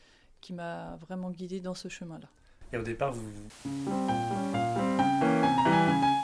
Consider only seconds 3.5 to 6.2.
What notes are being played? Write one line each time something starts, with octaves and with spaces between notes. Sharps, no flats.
C#3
G3 C4
A#2 G5
G3 C#4
A#2 F5
G3 C4
C#3 G5
E3 A#3 C#4
C3 G#5
A#5
E3 G3
G#5
C#3 G#5
G#5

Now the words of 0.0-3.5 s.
qui m'a vraiment guidée dans ce chemin-là. Et au départ, vous